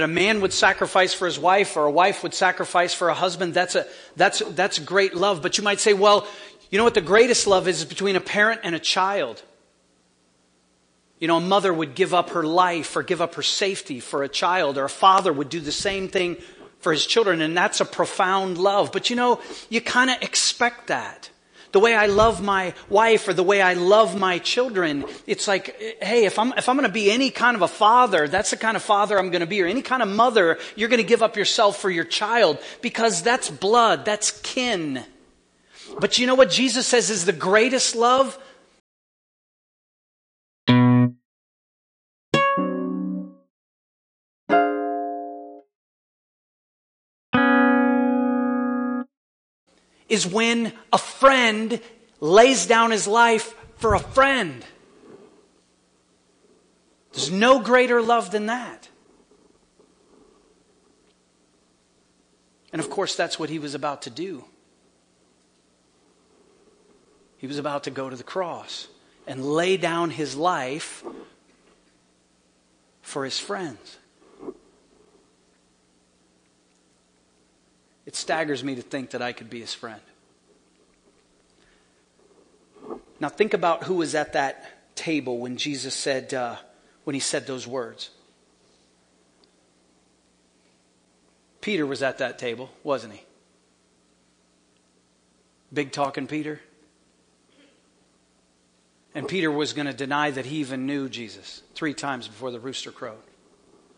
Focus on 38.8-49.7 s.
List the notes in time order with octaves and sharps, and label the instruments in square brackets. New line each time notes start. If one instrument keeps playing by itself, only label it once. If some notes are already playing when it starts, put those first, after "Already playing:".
[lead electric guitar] B2
[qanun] C#5
[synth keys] F#3 C4 D4
[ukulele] D4 G#4 C5 F5
[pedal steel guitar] B3 C#4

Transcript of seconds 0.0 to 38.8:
a man would sacrifice for his wife or a wife would sacrifice for a husband, that's, a, that's, that's great love. But you might say, well, you know what the greatest love is? Is between a parent and a child. You know, a mother would give up her life or give up her safety for a child, or a father would do the same thing for his children, and that's a profound love. But you know, you kind of expect that. The way I love my wife or the way I love my children, it's like, hey, if I'm, if I'm going to be any kind of a father, that's the kind of father I'm going to be, or any kind of mother, you're going to give up yourself for your child because that's blood, that's kin. But you know what Jesus says is the greatest love?